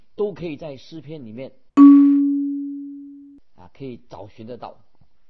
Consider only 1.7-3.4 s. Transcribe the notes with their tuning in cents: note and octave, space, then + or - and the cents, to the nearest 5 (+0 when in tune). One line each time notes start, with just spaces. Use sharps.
C#4 +30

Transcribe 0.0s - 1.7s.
都可以在诗篇里面